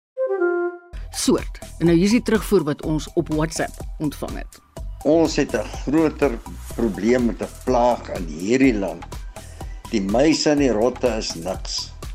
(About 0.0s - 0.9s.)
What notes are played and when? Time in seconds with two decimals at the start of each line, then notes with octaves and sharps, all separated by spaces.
0.17 C5
0.28 G4
0.39 F4